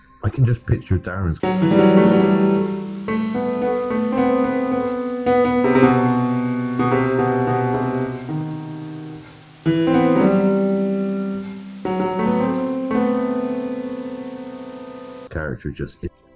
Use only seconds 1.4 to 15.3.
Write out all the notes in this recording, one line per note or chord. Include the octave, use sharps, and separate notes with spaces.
F#3
E3
G3
F#3
A3
G3
F#3
G3
A3
B3
B3
A3
C4
B3
B3
B3
B3
B3
C3
C3
B2
B2
C3
B2
B2
C3
D#3
E3
C4
B3
F#3
G3
F#3
F#3
A3
B3
C4
A3
B3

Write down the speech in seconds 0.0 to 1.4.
I can just picture Darren's